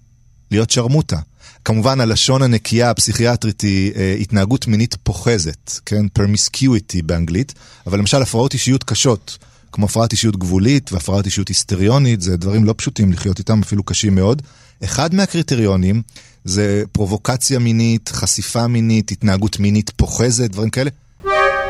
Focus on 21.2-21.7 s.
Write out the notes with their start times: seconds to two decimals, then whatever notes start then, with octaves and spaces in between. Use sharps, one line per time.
21.26 G4
21.29 G5
21.32 D#5
21.35 C#5